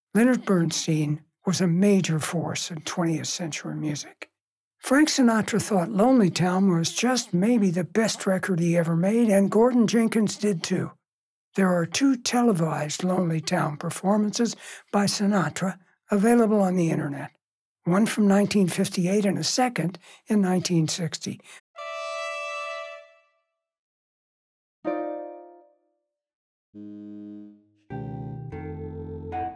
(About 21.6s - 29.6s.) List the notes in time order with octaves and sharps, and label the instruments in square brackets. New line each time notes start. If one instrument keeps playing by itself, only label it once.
[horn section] D5 E5
[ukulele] D#4 F4 C5 D5
[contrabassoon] G#2
[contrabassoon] C#2 [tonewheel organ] B2 D#3 [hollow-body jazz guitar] G4
[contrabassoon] F1 [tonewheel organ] F2 A4 [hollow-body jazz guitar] D#3
[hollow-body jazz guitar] A2 D#5 F#5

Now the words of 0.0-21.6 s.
Leonard Bernstein was a major force in 20th century music. Frank Sinatra thought Lonely Town was just maybe the best record he ever made, and Gordon Jenkins did too. There are two televised Lonely Town performances by Sinatra available on the internet. One from 1958 and a second in 1960.